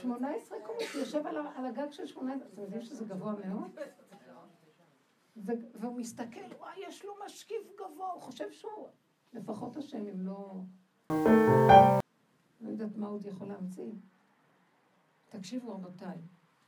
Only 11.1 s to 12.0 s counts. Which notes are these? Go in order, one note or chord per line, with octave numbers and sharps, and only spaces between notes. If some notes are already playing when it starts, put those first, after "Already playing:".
Already playing: D#3
A3
C3
G3 G5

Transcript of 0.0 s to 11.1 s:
18 קומות, הוא יושב על הגג של 18, אתם יודעים שזה גבוה מאוד? והוא מסתכל, וואי, יש לו משקיף גבוה, הוא חושב שהוא... לפחות השם, אם לא...